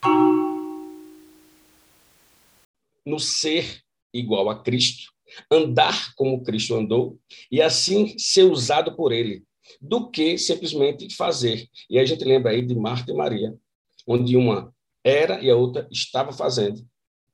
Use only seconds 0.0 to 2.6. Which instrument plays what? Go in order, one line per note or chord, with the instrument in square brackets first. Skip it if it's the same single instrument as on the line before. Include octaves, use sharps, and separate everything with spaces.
[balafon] D#4 F#4 G5 A#5 C#6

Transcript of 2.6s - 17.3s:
no ser igual a Cristo, andar como Cristo andou e assim ser usado por ele, do que simplesmente fazer. E a gente lembra aí de Marta e Maria, onde uma era e a outra estava fazendo.